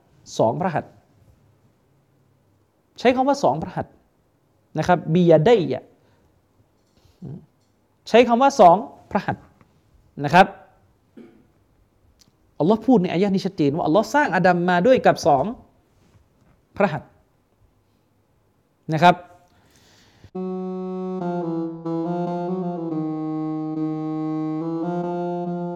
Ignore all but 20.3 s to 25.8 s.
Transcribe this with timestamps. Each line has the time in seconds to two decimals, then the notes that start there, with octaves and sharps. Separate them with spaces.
20.35 F#3
21.20 F3
21.42 E3
21.85 E3
22.05 F3
22.26 F3
22.48 F#3
22.62 F3
22.77 E3
22.91 D#3
23.76 D#3
24.61 E3
24.83 F3
25.03 F3
25.46 F3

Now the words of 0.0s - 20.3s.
สองพระหัตใช้คำว่าสองพระหัตนะครับบียาได้ใช้คำว่าสองพระหัตนะครับอัลลอฮ์พูดในอายะนี้ชัดเจนว่าอัลลอฮ์สร้างอาดัมมาด้วยกับสองพระหัตนะครับ